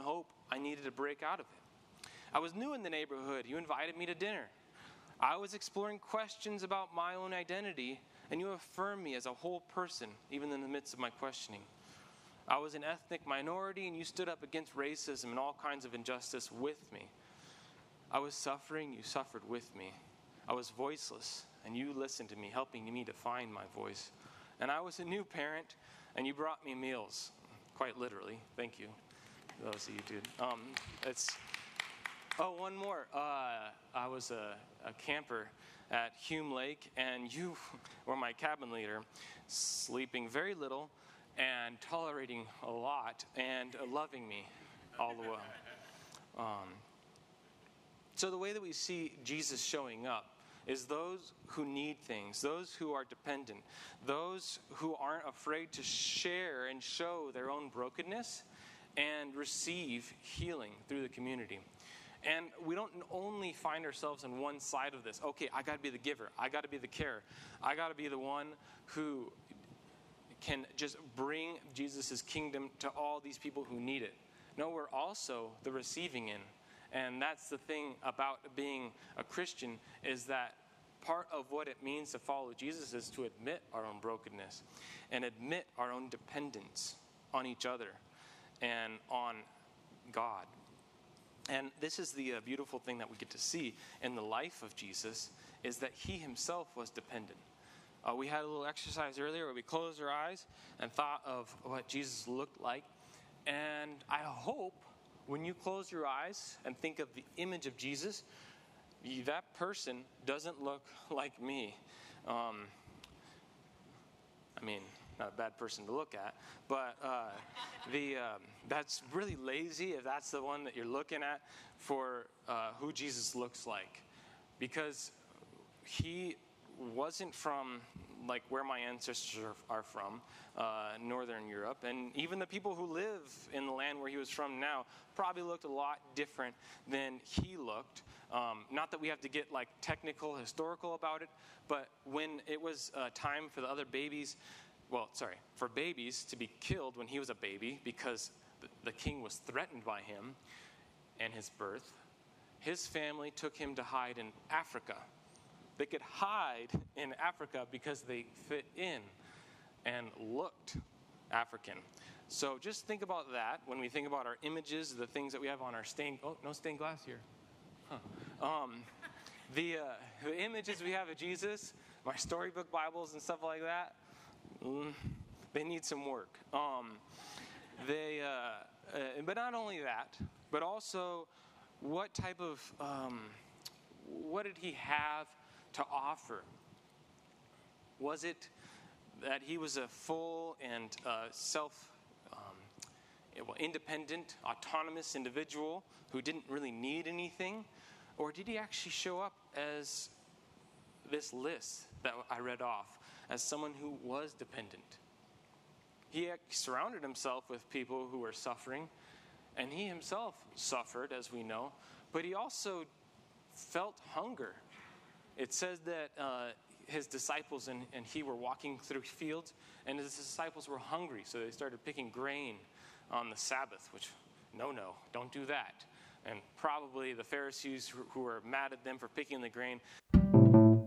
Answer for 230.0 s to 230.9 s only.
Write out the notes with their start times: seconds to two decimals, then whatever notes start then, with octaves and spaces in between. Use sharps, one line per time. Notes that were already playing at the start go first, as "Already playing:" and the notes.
230.14 G3
230.34 A2 C3
230.54 A2